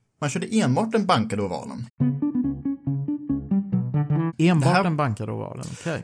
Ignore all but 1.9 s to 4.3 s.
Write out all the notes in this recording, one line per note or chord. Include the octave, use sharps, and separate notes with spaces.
C#3 B3
D4
B3
C#2 C#4
C#4
C#3 C#4
D4
C#2 C#4
G3
B2 F#3
D3
D3
E3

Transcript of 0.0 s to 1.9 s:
Man körde enbart den bankade ovalen.